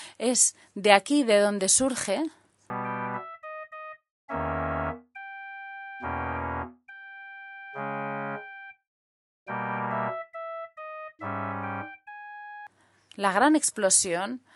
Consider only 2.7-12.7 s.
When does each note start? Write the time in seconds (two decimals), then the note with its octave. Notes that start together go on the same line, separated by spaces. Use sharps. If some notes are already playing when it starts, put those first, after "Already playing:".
Already playing: B2 G3 B3
2.85 G5
3.14 E5
3.43 D#5
3.72 D#5
4.29 E2 D#3 A#3 C#4 E5
5.15 G5
6.02 E2 B2 A#3 C#4
6.88 G5
7.75 C#3 G#3 C#4
9.47 B2 G3 A#3 G5
9.91 E5
10.34 E5
10.77 D#5
11.21 G#2 G3 C#4 E5
11.63 G5
12.07 G#5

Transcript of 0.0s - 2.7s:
Es de aquí de donde surge